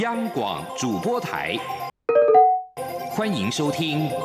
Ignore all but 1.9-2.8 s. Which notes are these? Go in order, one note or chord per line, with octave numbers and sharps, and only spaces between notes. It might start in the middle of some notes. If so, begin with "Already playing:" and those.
A#4
D5
A#4
A4
F#5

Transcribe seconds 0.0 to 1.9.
央广主播台，